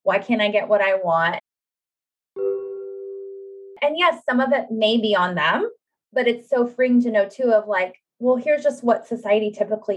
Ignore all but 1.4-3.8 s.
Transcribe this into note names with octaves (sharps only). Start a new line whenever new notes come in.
G4 B4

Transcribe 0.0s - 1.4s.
Why can't I get what I want?